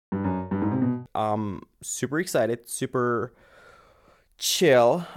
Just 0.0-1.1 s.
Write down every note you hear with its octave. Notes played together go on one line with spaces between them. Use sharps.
G2
F#2
G2
G#2
C3
B2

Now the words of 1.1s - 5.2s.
Um, super excited, super chill.